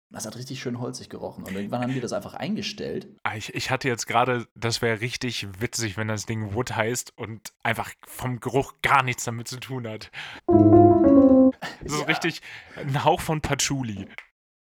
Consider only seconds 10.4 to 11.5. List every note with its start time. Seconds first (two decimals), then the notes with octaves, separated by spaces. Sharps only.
10.48 F4
10.53 G#2 E4
10.72 F4
10.91 E4
11.04 C#4
11.16 C4
11.29 C4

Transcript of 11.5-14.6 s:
Das ist Ja. richtig ein Hauch von Patchouli.